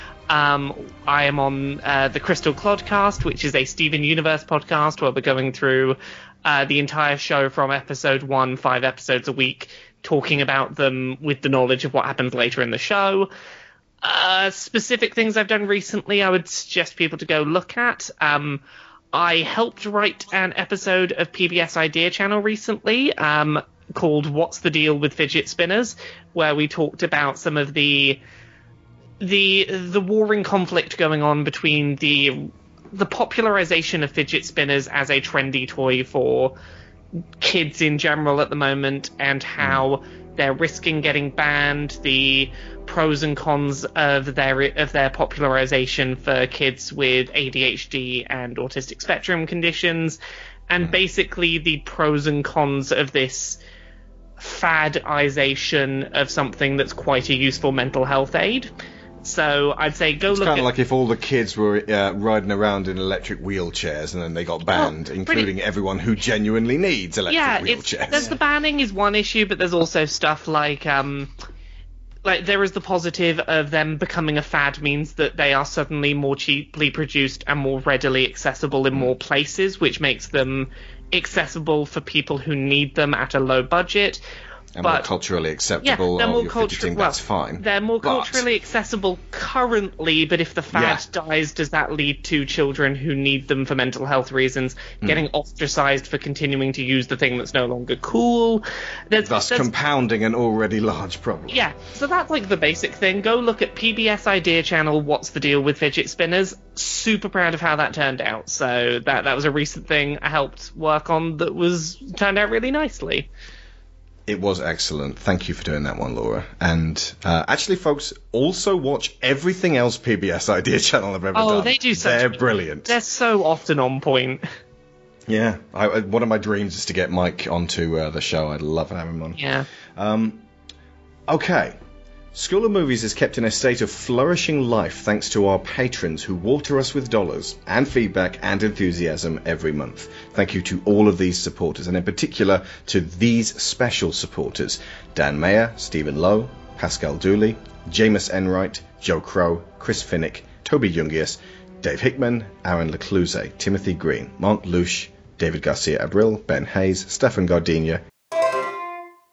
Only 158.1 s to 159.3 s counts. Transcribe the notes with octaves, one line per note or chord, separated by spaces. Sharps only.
E4
C5
G3
F4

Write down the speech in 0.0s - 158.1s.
Um, I am on uh, the Crystal Clodcast, which is a Steven Universe podcast where we're going through uh, the entire show from episode one, five episodes a week, talking about them with the knowledge of what happens later in the show. Uh, specific things I've done recently, I would suggest people to go look at. Um, I helped write an episode of PBS Idea Channel recently um, called "What's the Deal with Fidget Spinners," where we talked about some of the the the warring conflict going on between the the popularization of fidget spinners as a trendy toy for kids in general at the moment and how hmm. they're risking getting banned the pros and cons of their of their popularization for kids with ADHD and autistic spectrum conditions and hmm. basically the pros and cons of this fadization of something that's quite a useful mental health aid so I'd say go It's look It's kind of like if all the kids were uh, riding around in electric wheelchairs and then they got banned, pretty- including everyone who genuinely needs electric wheelchairs. yeah, wheelchairs. there's the banning is one issue, but there's also stuff like um, like there is the positive of them becoming a fad means that they are suddenly more cheaply produced and more readily accessible in more places, which makes them accessible for people who need them at a low budget. And more but culturally yeah, acceptable. they're oh, more culturally well, that's fine. They're more But- culturally accessible currently, but if the fad Yeah. dies, does that lead to children who need them for mental health reasons Hmm. getting ostracized for continuing to use the thing that's no longer cool? There's, Thus there's- compounding an already large problem. yeah, so that's like the basic thing. Go look at PBS Idea Channel. What's the deal with fidget spinners? Super proud of how that turned out. So that that was a recent thing I helped work on that was turned out really nicely. It was excellent. Thank you for doing that one, Laura. And uh, actually, folks, also watch everything else PBS Idea Channel have ever Oh, done. they do such. They're brilliant. They're so often on point. Yeah, I, one of my dreams is to get Mike onto uh, the show. I'd love having him on. Yeah. Um, okay. School of Movies is kept in a state of flourishing life thanks to our patrons who water us with dollars and feedback and enthusiasm every month. Thank you to all of these supporters, and in particular to these special supporters Dan Mayer, Stephen Lowe, Pascal Dooley, Jameis Enright, Joe Crow, Chris Finnick, Toby Jungius, Dave Hickman, Aaron Lecluse, Timothy Green, Mark Lush, David Garcia Abril, Ben Hayes, Stefan Gardenia,